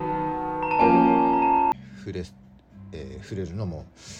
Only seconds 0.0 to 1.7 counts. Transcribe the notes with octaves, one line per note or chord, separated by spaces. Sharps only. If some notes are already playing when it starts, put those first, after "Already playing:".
Already playing: D#3 F#3 B3 A5
A#5
A5
F3 A#3 C#4 G#5
A#5
A5